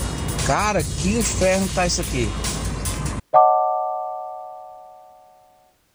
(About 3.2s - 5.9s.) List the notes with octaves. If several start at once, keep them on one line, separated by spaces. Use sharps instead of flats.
C#5 D#5 F#5 A5 D6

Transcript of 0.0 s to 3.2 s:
Cara, que inferno tá isso aqui.